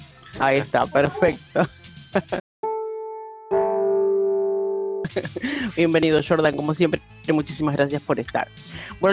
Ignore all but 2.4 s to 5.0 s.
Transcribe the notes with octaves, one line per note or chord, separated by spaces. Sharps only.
A4
G3 A3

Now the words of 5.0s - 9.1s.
Bienvenido Jordan, como siempre, muchísimas gracias por estar. Bueno,